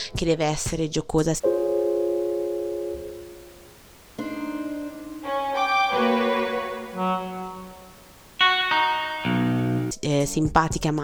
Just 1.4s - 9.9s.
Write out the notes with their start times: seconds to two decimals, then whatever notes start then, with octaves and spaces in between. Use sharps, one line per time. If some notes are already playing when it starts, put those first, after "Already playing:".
1.44 F4 G#4 C5 C#5
4.18 D4 D#4 C5
5.24 C#4
5.55 G5 D6
5.92 A#3 F#4 B4 C#5
6.95 F#3
8.41 F#4
8.71 D#4
9.25 B1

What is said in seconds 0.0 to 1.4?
che deve essere giocosa,